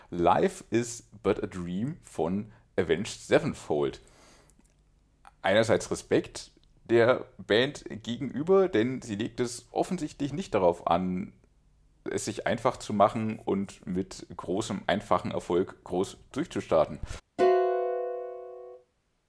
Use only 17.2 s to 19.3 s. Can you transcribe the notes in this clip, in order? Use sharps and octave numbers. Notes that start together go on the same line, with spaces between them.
F#4 B4 C5 E5 F5